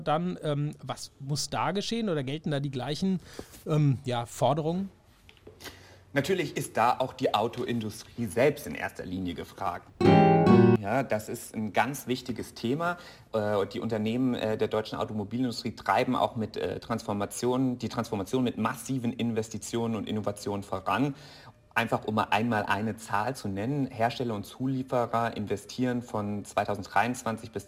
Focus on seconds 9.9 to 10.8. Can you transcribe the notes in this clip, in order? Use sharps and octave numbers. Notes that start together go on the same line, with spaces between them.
F#4
G#2 E3 G#3 C#4 G4
A#2 G3 B3 F#4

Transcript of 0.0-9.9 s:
dann. Ähm, was da geschehen oder gelten da die gleichen ähm, ja, Forderungen? Natürlich ist da auch die Autoindustrie selbst in erster Linie gefragt.